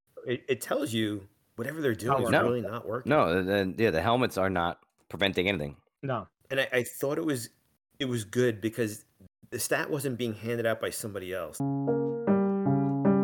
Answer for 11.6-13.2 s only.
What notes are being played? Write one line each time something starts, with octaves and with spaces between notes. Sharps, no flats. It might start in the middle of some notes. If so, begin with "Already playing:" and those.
Already playing: C#3
A#3
G3
C#3
G3